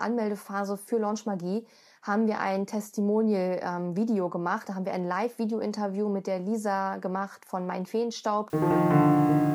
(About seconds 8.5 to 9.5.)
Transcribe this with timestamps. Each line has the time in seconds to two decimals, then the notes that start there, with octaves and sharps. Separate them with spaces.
8.53 D#3
8.62 F3
8.71 D#3
8.90 D3
9.29 D#3